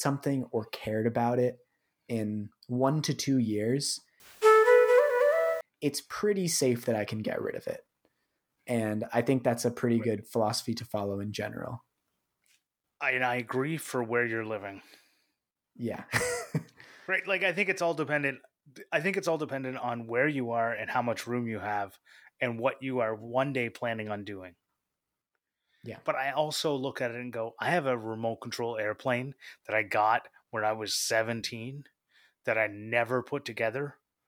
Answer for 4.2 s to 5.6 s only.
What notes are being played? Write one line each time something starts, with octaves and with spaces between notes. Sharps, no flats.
A4
B4
B4
D5
B4
D5
E5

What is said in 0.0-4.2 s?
something or cared about it in one to two years,